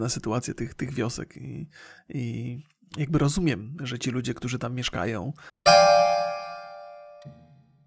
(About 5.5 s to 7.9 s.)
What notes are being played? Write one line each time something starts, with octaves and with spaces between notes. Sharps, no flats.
D5 F5 G5 G#5 C6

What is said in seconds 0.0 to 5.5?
na sytuację tych, tych wiosek i, i jakby rozumiem, że ci ludzie, którzy tam mieszkają,